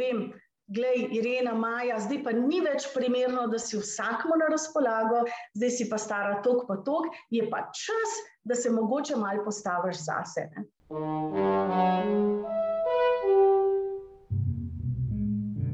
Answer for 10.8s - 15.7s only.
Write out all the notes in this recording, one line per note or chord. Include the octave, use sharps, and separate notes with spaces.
D#3
G2
F#3
G#3
E5
B4
G4
A1 G2 C3 A3
F2 A#3
C2 B2
A2 G#3
F#2 B2 D3